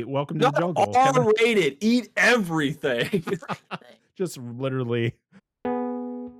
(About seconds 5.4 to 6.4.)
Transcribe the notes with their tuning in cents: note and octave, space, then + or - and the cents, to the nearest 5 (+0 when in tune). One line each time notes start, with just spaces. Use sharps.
B3 +0 G#4 +0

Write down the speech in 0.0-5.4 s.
Welcome to Not the jungle. Kevin R-rated. Eat everything. just literally,